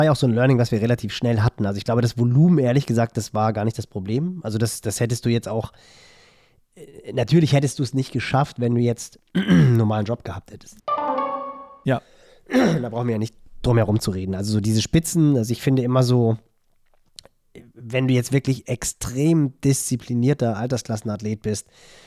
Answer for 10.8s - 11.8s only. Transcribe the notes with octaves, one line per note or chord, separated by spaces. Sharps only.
D5
D4
C4
C#5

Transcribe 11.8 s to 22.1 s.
Ja. da brauchen wir ja nicht drum herum zu reden. Also so diese Spitzen, also ich finde immer so, wenn du jetzt wirklich extrem disziplinierter Altersklassenathlet bist,